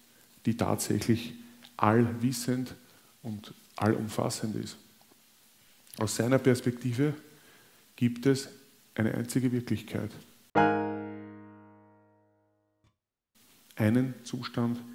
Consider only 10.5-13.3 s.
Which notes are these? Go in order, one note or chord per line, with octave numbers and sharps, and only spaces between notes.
G#2 A#4 F5 G#5 F#6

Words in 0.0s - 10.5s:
die tatsächlich allwissend und allumfassend ist. Aus seiner Perspektive gibt es eine einzige Wirklichkeit,